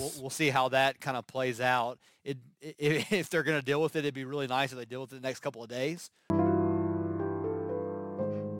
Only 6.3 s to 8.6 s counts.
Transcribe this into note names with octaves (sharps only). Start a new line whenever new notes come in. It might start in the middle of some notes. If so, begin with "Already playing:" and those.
Already playing: G2 E3 E4
F4
F#4
G4
A4
B4
G#2 D#3 C5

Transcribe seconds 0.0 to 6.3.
we'll, we'll see how that kind of plays out. It, it if they're going to deal with it, it'd be really nice if they deal with it the next couple of days,